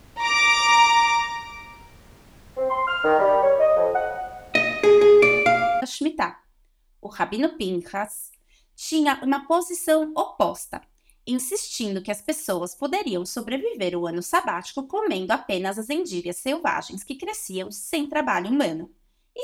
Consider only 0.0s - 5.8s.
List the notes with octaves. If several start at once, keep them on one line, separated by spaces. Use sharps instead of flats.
A#5 D6
C4
C6
F6
D#3
G3
C#5
D#5
F2
F#5
D#5
G#4
G#4
D5
F5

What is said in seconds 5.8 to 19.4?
a Shemitah. O Rabino Pinchas tinha uma posição oposta, insistindo que as pessoas poderiam sobreviver o ano sabático comendo apenas as endívias selvagens que cresciam sem trabalho humano e